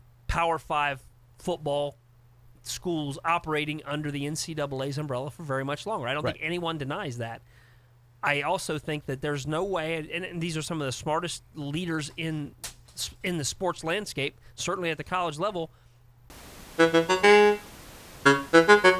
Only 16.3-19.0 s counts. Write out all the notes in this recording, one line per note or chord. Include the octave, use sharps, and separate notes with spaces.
E3
E3
F#3
G#3
C#3
E3
G#3
F#3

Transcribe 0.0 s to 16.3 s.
Power Five football schools operating under the NCAA's umbrella for very much longer. I don't Right. think anyone denies that. I also think that there's no way, and, and these are some of the smartest leaders in in the sports landscape, certainly at the college level.